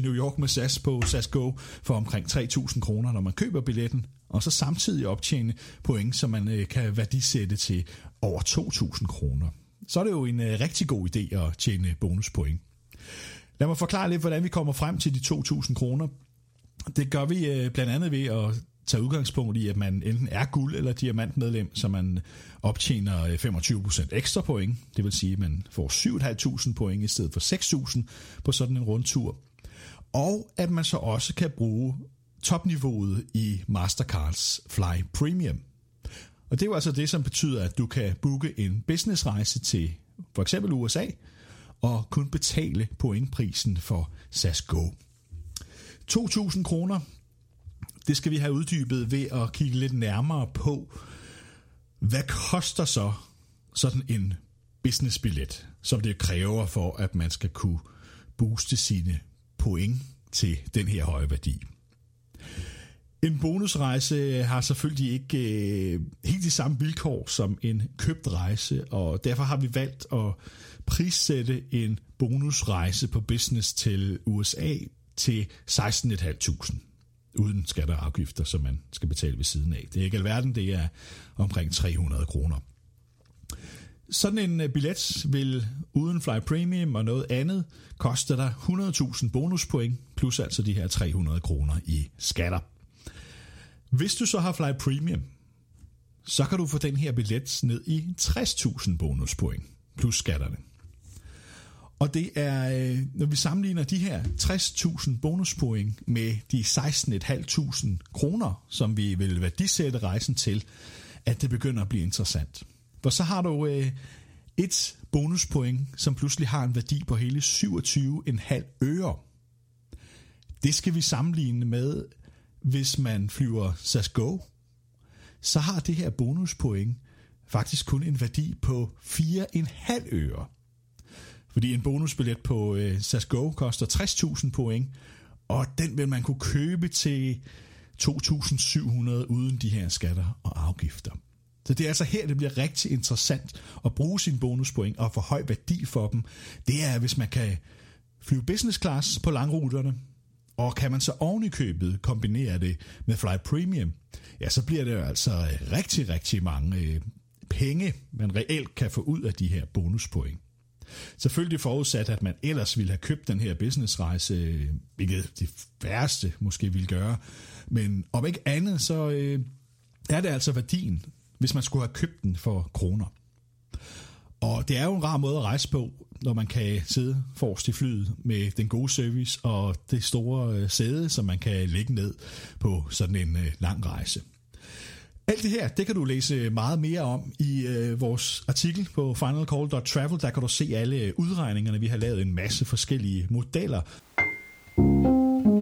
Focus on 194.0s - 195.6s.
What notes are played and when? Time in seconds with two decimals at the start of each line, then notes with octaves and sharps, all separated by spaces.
194.18 C7
194.78 C#2
195.05 C4
195.45 G#3